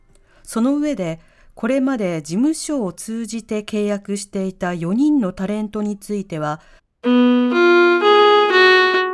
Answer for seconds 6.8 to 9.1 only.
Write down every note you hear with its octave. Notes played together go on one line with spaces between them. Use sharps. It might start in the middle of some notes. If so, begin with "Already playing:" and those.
B3
F4
G#4
F#4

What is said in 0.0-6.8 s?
その上で、これまで事務所を通じて契約していた4人のタレントについては、